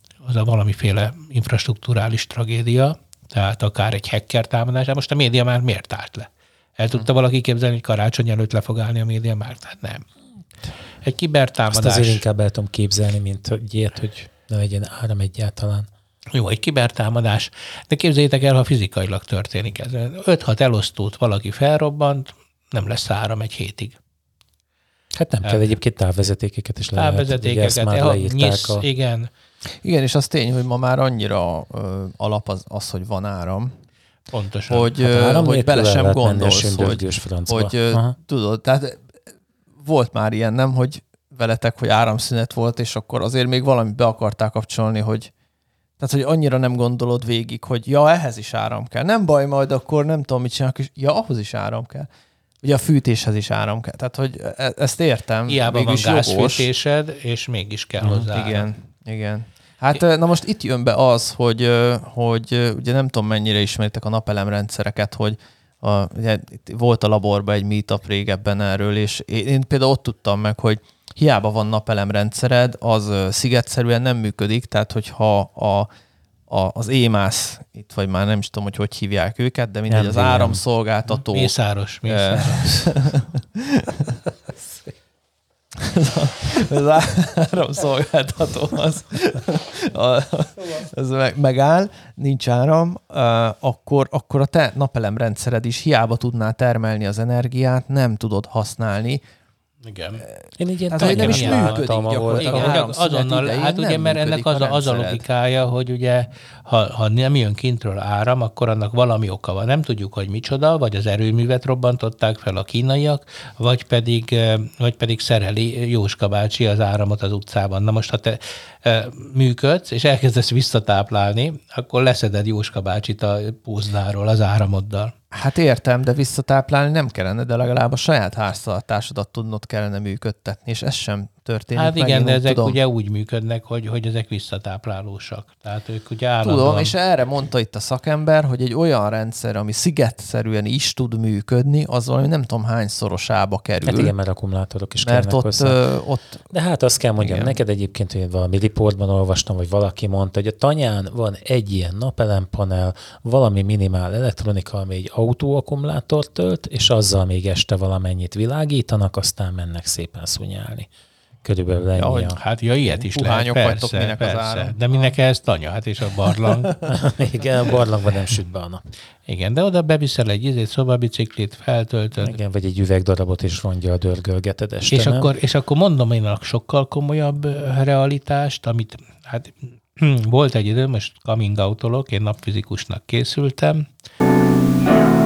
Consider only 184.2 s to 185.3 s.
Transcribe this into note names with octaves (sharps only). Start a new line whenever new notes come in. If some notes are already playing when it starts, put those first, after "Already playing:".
Already playing: C3 F#3 B3 D4 F#4 A4
C3 E3 A3 C4 D4 F#4